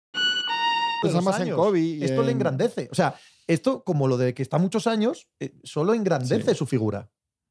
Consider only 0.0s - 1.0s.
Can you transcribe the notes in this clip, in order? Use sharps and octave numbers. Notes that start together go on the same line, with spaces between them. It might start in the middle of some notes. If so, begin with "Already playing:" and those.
F#6
A#5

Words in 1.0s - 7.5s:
Piensas más en. Kobe. y Esto le en- engrandece. O sea, esto, como lo de que está muchos años, eh, solo engrandece Sí. su figura.